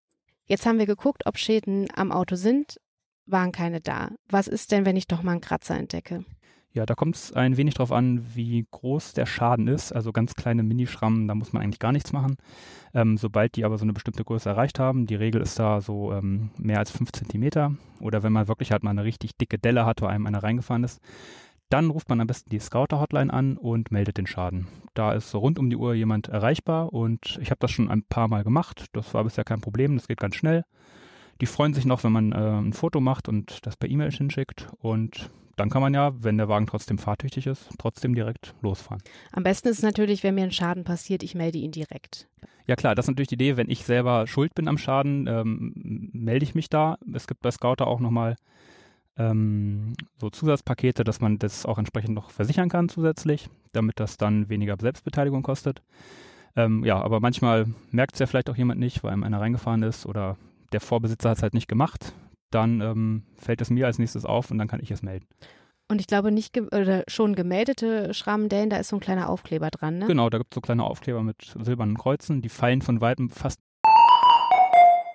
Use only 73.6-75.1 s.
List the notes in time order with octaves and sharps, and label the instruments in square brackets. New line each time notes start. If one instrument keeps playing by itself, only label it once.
[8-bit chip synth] A5
A#5
B5
B5
A#5
F#5
F5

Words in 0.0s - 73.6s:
Jetzt haben wir geguckt, ob Schäden am Auto sind, waren keine da. Was ist denn, wenn ich doch mal einen Kratzer entdecke? Ja, da kommt es ein wenig drauf an, wie groß der Schaden ist. Also ganz kleine Minischrammen, da muss man eigentlich gar nichts machen. Ähm, sobald die aber so eine bestimmte Größe erreicht haben, die Regel ist da so ähm, mehr als fünf Zentimeter. Oder wenn man wirklich halt mal eine richtig dicke Delle hat, wo einem einer reingefahren ist, dann ruft man am besten die Scouter-Hotline an und meldet den Schaden. Da ist rund um die Uhr jemand erreichbar und ich habe das schon ein paar Mal gemacht. Das war bisher kein Problem, das geht ganz schnell. Die freuen sich noch, wenn man äh, ein Foto macht und das per E-Mail hinschickt und dann kann man ja, wenn der Wagen trotzdem fahrtüchtig ist, trotzdem direkt losfahren. Am besten ist es natürlich, wenn mir ein Schaden passiert, ich melde ihn direkt. Ja klar, das ist natürlich die Idee, wenn ich selber schuld bin am Schaden, ähm, melde ich mich da. Es gibt bei Scouter auch nochmal ähm, so Zusatzpakete, dass man das auch entsprechend noch versichern kann zusätzlich, damit das dann weniger Selbstbeteiligung kostet. Ähm, ja, aber manchmal merkt es ja vielleicht auch jemand nicht, weil einem einer reingefahren ist oder der Vorbesitzer hat es halt nicht gemacht. Dann ähm, fällt es mir als nächstes auf und dann kann ich es melden. Und ich glaube nicht ge oder schon gemeldete Schrammdellen, da ist so ein kleiner Aufkleber dran, ne? Genau, da gibt es so kleine Aufkleber mit silbernen Kreuzen, die fallen von weitem fast